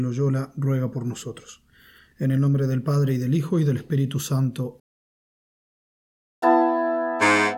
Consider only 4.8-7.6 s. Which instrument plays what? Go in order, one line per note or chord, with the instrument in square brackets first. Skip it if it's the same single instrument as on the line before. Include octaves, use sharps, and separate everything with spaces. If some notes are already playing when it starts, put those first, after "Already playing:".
[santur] B3 E4 A5
[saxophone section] G#2